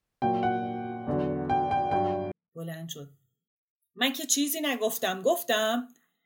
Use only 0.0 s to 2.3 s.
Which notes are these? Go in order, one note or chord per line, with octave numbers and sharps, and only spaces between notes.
A#2 F#3 G5
F#5
E2 D3 F#3
G5
G5
G2 F#3 G5